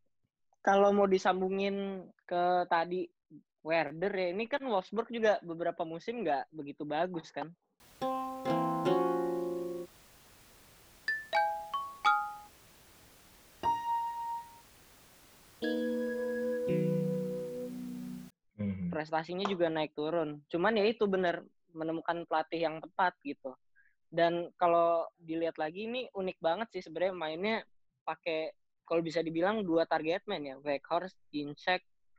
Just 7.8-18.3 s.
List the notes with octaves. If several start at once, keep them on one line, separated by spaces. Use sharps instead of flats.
C4
E3 A#3 C4
F3 C#4 F#4
A6
E5 G#5 G6
C#6
G#5 D#6 F6
A#5
A#3 D#4 B4 G#6
D#3 F#3 B3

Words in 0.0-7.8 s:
kalau mau disambungin ke tadi Werder ya, ini kan Wolfsburg juga beberapa musim nggak begitu bagus kan.